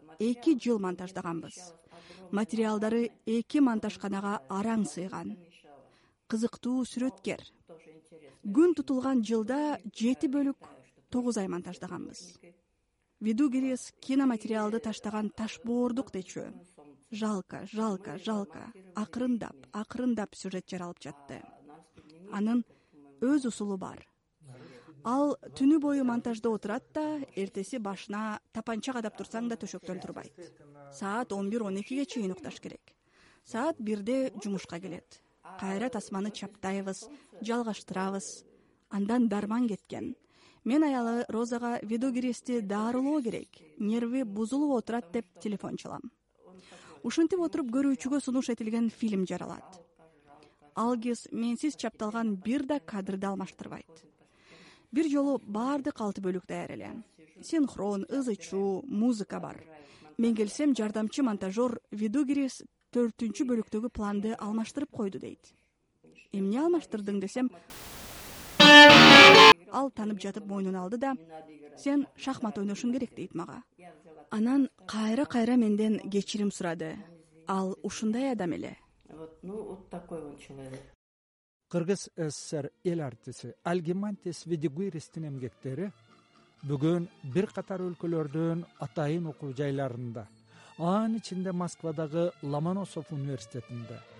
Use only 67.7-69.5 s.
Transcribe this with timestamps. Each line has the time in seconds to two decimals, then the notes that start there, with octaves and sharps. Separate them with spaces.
68.60 D4
68.89 D#2
69.09 C#4 G4
69.35 A4 C6